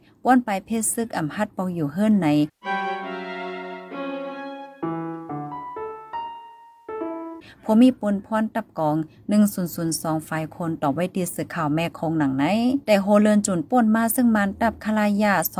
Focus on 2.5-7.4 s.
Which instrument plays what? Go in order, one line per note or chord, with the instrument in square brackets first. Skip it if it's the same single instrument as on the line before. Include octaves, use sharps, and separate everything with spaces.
[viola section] F#3 G3 C#5 G5 B5
F#3 C#4 E5 F5 A#5
F3 C4 C#4
G#5
[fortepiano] E3
D3
B5
A4
A#5
A4
E4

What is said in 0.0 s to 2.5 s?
ป้วนไปเพศซึกอ่ำฮัดเปาอยู่เฮิรนใน